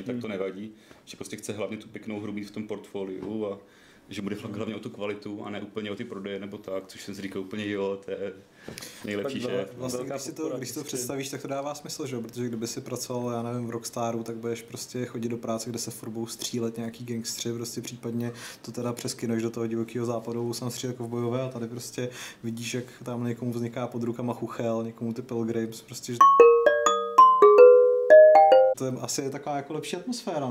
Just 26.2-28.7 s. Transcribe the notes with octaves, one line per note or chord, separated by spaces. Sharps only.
C#6
A#4
D5
D#6
C6
G#4
B4
D#5
G5
C5